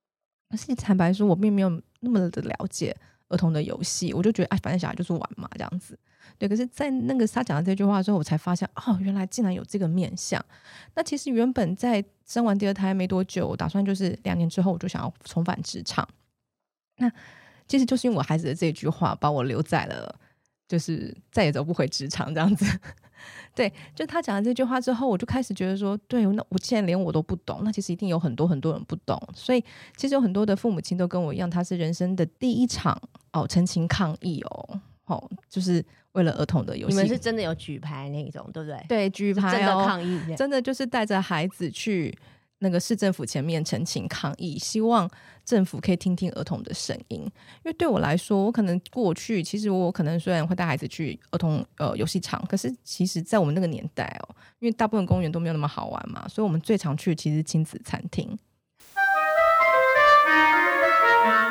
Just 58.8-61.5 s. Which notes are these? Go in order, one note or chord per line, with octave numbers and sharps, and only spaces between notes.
G5
D#5
E5
C6
C5
D5
D#4
F4
C#5
E5
A#4
A3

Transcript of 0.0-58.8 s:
可是坦白说，我并没有那么的了解儿童的游戏，我就觉得哎，反正小孩就是玩嘛，这样子。对，可是，在那个他讲的这句话之后，我才发现哦，原来竟然有这个面相。那其实原本在生完第二胎没多久，我打算就是两年之后我就想要重返职场。那其实就是因为我孩子的这句话，把我留在了。就是再也走不回职场这样子，对，就他讲了这句话之后，我就开始觉得说，对，那我现在连我都不懂，那其实一定有很多很多人不懂，所以其实有很多的父母亲都跟我一样，他是人生的第一场哦，陈情抗议哦，哦，就是为了儿童的游戏，你们是真的有举牌那种，对不对？对，举牌真的抗议，真的就是带着孩子去。那个市政府前面陈情抗议，希望政府可以听听儿童的声音。因为对我来说，我可能过去其实我可能虽然会带孩子去儿童呃游戏场，可是其实在我们那个年代哦，因为大部分公园都没有那么好玩嘛，所以我们最常去其实亲子餐厅。